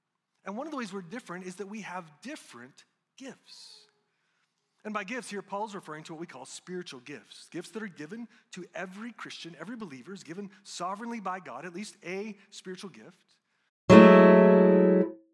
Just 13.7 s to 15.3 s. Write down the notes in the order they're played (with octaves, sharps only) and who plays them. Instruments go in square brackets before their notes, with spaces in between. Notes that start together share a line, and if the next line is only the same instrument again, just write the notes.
[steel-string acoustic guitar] F#3 G#3 A3 E4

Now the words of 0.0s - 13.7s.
And one of the ways we're different is that we have different gifts. And by gifts, here Paul's referring to what we call spiritual gifts gifts that are given to every Christian, every believer is given sovereignly by God, at least a spiritual gift